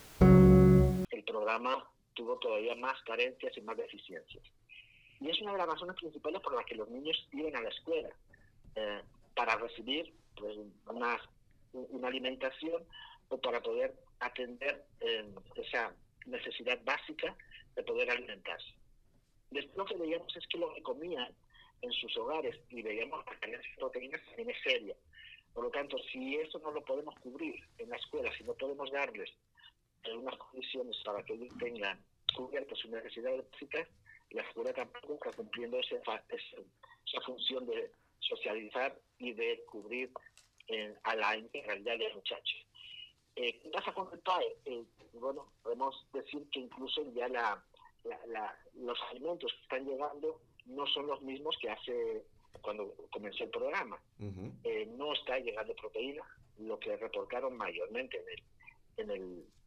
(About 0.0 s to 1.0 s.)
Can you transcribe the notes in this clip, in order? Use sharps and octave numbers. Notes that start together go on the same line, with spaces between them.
C#2 F#3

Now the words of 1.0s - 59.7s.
el programa tuvo todavía más carencias y más deficiencias. Y es una de las razones principales por las que los niños iban a la escuela, eh, para recibir pues, una, una, alimentación o para poder atender eh, esa necesidad básica de poder alimentarse. Después lo que veíamos es que lo que comían en sus hogares y veíamos la carencia de proteínas también es seria. Por lo tanto, si eso no lo podemos cubrir en la escuela, si no podemos darles algunas condiciones para que ellos tengan cubiertas sus necesidades básicas, la escuela tampoco está cumpliendo esa, esa función de socializar y de cubrir eh, a la integralidad de los muchachos. Eh, ¿Qué pasa con el PAE? Eh, bueno, podemos decir que incluso ya la, los alimentos que están llegando no son los mismos que hace cuando comenzó el programa. no está llegando proteína. Lo que reportaron mayormente en el, en el